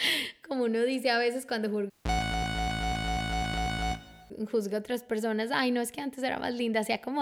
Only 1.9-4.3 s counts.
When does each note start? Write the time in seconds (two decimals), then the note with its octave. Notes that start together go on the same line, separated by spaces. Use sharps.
2.05 A1 F#5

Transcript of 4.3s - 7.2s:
juzga a otras personas, ay, no es que antes era más linda, se ha como